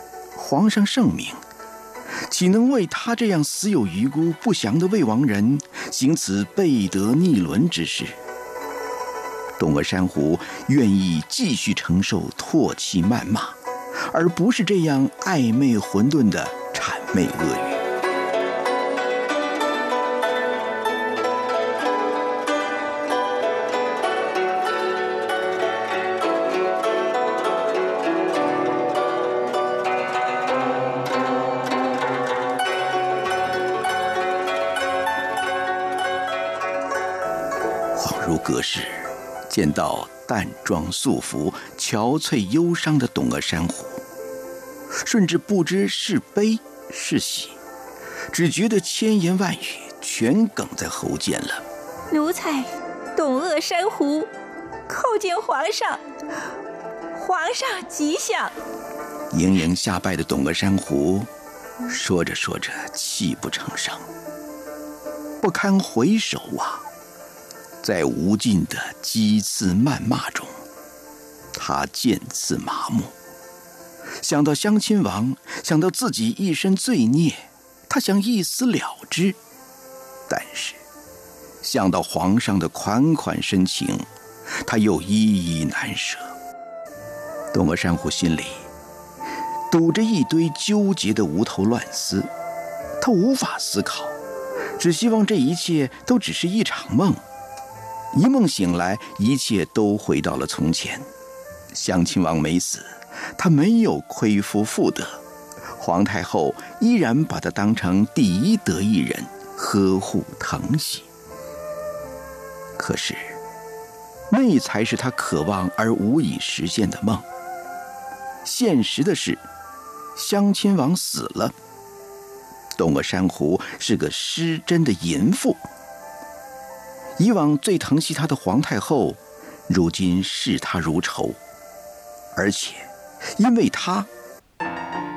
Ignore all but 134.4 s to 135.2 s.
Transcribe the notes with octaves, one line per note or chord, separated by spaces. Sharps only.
F2 E3 A5
A#5
D3 F3 A#5